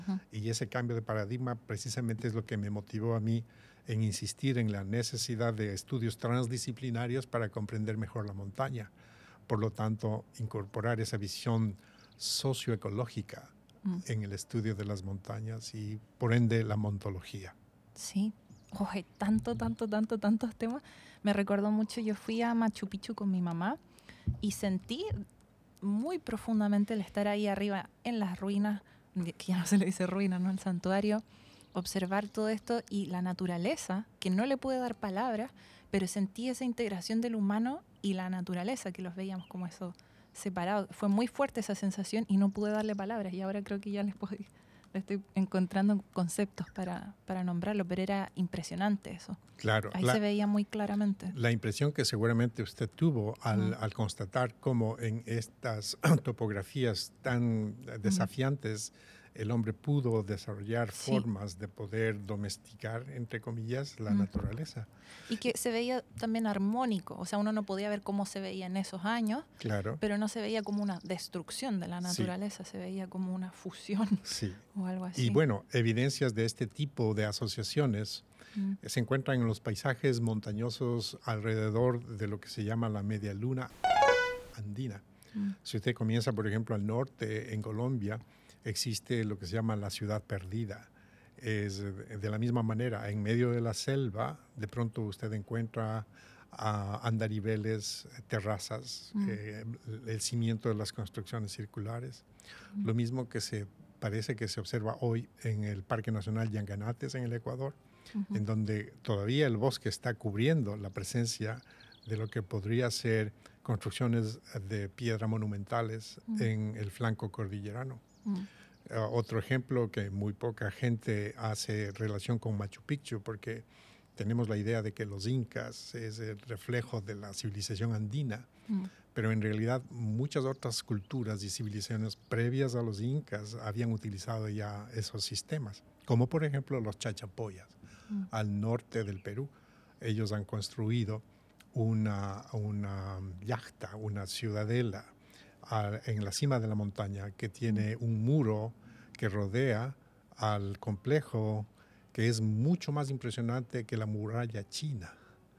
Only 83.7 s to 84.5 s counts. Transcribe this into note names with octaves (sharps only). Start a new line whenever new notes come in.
F#5
F5
G#5
C#5
B4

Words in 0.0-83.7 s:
Y ese cambio de paradigma precisamente es lo que me motivó a mí en insistir en la necesidad de estudios transdisciplinarios para comprender mejor la montaña. Por lo tanto, incorporar esa visión socioecológica mm. en el estudio de las montañas y por ende la montología. Sí, oh, hay tanto, tanto, tanto, tantos temas. Me recordó mucho, yo fui a Machu Picchu con mi mamá y sentí muy profundamente el estar ahí arriba en las ruinas, que ya no se le dice ruina, ¿no? El santuario, observar todo esto y la naturaleza, que no le pude dar palabras, pero sentí esa integración del humano y la naturaleza, que los veíamos como eso separado. Fue muy fuerte esa sensación y no pude darle palabras y ahora creo que ya les puedo estoy encontrando conceptos para, para nombrarlo, pero era impresionante eso. Claro. Ahí se veía muy claramente. La impresión que seguramente usted tuvo al, al constatar cómo en estas topografías tan desafiantes el hombre pudo desarrollar formas de poder domesticar, entre comillas, la naturaleza. Y que se veía también armónico, o sea, uno no podía ver cómo se veía en esos años, claro. pero no se veía como una destrucción de la naturaleza, se veía como una fusión sí. o algo así. Y bueno, evidencias de este tipo de asociaciones se encuentran en los paisajes montañosos alrededor de lo que se llama la media luna